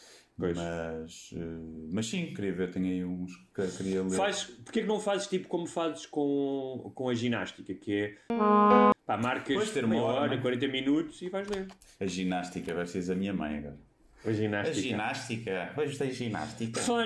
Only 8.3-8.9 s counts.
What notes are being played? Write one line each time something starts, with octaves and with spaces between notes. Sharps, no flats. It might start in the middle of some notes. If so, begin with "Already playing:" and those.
Already playing: A#3
G#3
B3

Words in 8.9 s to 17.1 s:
pá, marcas Pois, ter uma hora, hora, não é? 40 minutos e vais ler. A ginástica, vai ser a minha mãe agora. A A ginástica. ginástica, hoje tem ginástica.